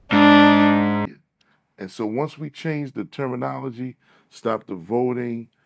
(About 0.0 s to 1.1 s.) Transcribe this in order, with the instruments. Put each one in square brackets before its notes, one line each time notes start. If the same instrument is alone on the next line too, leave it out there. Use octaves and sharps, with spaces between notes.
[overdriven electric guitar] G#2 [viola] D4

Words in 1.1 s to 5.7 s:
it. And so once we change the terminology, stop the voting,